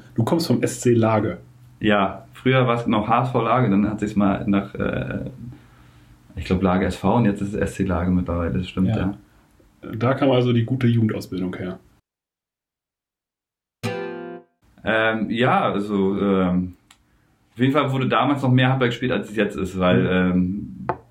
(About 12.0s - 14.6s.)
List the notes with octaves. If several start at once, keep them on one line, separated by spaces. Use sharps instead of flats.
F3 B3 G4